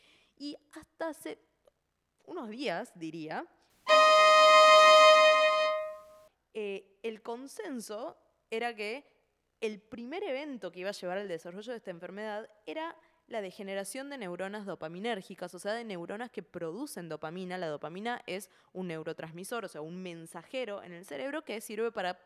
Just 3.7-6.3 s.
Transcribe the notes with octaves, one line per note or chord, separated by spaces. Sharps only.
D#5 C6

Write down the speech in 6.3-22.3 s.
el consenso era que el primer evento que iba a llevar al desarrollo de esta enfermedad era la degeneración de neuronas dopaminérgicas, o sea, de neuronas que producen dopamina. La dopamina es un neurotransmisor, o sea, un mensajero en el cerebro que sirve para